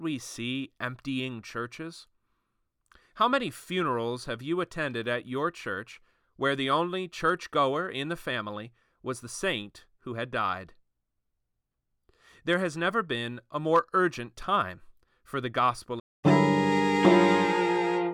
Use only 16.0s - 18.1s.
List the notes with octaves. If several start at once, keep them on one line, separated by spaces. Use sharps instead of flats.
G2 D3 F#3 E4 G#4 A#4
F3 F#3 E4 F4